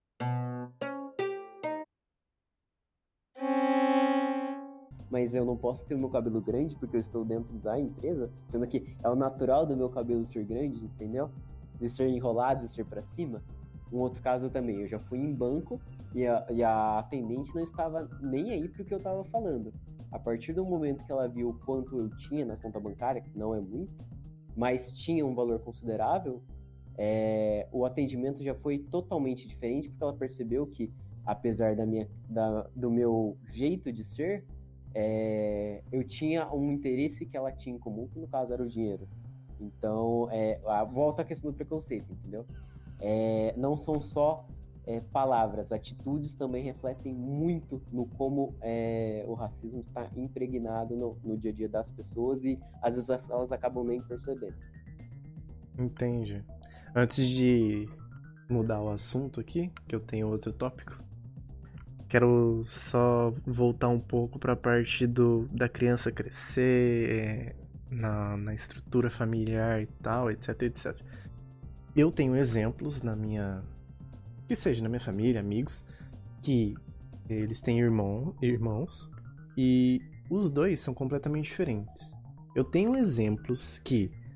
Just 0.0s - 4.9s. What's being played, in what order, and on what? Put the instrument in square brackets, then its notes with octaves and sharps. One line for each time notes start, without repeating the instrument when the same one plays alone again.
[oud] B2
C#4
G4
D#4
[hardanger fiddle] C4 C#4